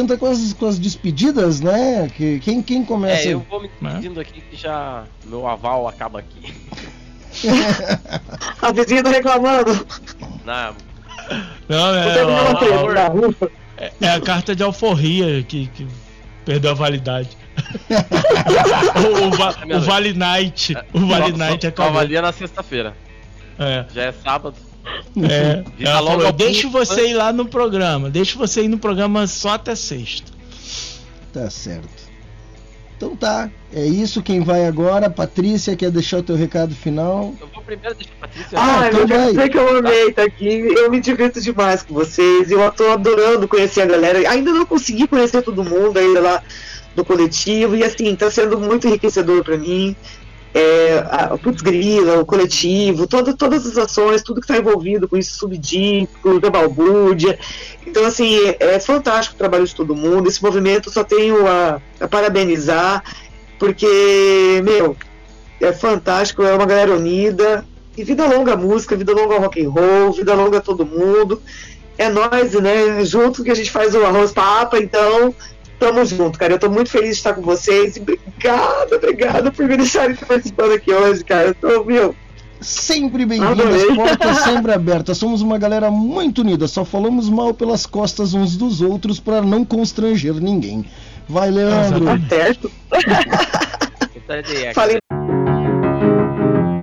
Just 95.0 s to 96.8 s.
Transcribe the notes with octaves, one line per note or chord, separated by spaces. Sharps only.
D2
C#3 F#3
D2
C#3 F#3
C#2
C3 D#3 G#3
C#2
C3 D#3 G#3
F2